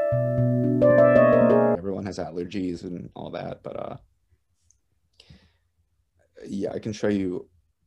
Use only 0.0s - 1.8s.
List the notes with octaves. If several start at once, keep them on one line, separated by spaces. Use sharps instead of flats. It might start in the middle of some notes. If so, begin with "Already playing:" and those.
Already playing: D5 E5
B2
B2
D4
C5 D5
B3
D5 E5
A#3 C#5 D#5
A#4 C5
A#3
G#4 A#4